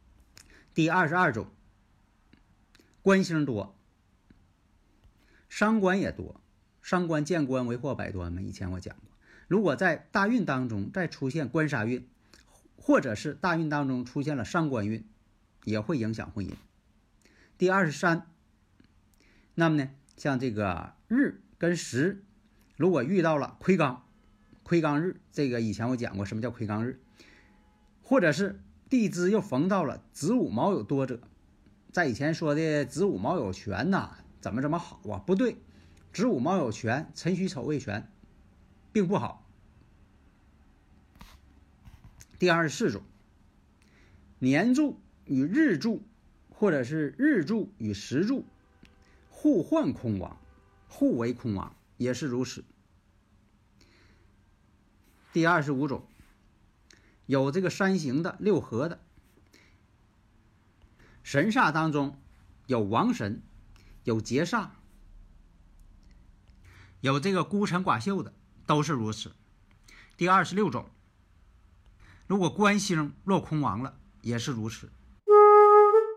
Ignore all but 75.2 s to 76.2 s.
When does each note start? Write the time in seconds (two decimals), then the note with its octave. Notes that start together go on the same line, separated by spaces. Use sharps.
75.28 G#4
75.93 A4